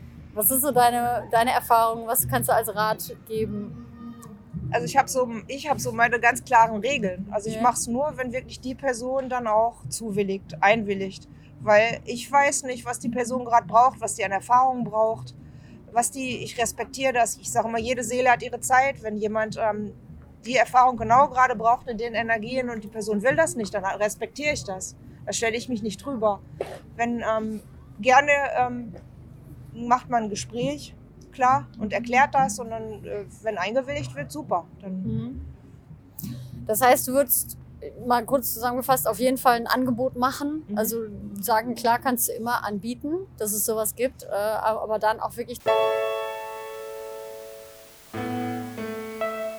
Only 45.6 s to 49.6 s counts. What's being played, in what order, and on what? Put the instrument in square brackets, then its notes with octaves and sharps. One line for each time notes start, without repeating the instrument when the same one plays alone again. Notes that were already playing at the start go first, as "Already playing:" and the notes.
[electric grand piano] A4 C#5 E5 A5 C#6
[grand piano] A2 B3
A3
[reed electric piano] E5